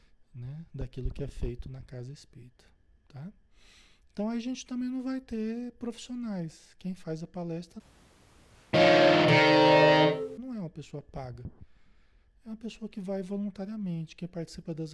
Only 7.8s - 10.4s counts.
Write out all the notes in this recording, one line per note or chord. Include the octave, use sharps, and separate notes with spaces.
D#3 F3 C#5 D#5
C3 D#3 A4 D5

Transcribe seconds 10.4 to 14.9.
não é uma pessoa paga. É uma pessoa que vai voluntariamente. Quem participa das